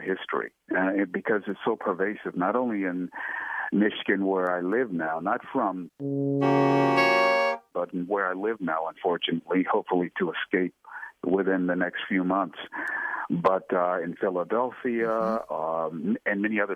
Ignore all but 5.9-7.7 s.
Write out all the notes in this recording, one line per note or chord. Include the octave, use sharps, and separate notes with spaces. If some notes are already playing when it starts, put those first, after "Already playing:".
C#3
F3 A#3 C#4 F#4 G4
C#5